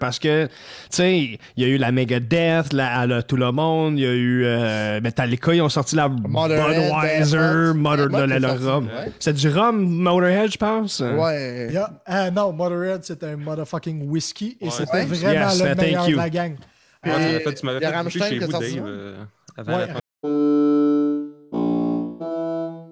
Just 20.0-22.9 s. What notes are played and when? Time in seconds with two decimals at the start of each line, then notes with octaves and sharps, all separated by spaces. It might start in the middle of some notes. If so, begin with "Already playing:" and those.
20.24 D3
21.52 A#1
22.20 E3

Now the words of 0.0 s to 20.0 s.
Parce que, tu sais, il y a eu la Megadeth, la, Tout le Monde, il y a eu, euh, Metallica, ils ont sorti la Motorhead, Budweiser, Rock. le, le, le Sorti, rhum. ouais. C'est du rhum, Motorhead, je pense? Ouais. Yeah. Ah non, Motorhead, c'était un motherfucking whisky et Ouais. c'était Ouais. vraiment Yes, le thank meilleur you. de la gang. Ouais, tu euh, m'avais fait- tu m'avais il y a fait Rammstein chez qui a vous, sorti Dave, euh, avant Ouais, la pandémie.